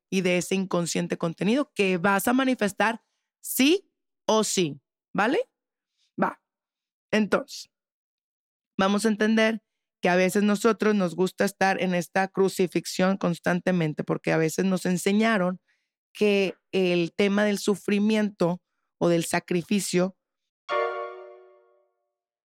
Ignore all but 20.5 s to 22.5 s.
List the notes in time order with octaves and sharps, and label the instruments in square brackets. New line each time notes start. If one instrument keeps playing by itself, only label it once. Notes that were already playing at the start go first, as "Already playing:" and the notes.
[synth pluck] F#4 A#4 D5 D#5 F5 C#6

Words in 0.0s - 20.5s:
y de ese inconsciente contenido que vas a manifestar sí o sí, ¿vale? Va. Entonces, vamos a entender que a veces nosotros nos gusta estar en esta crucifixión constantemente porque a veces nos enseñaron que el tema del sufrimiento o del sacrificio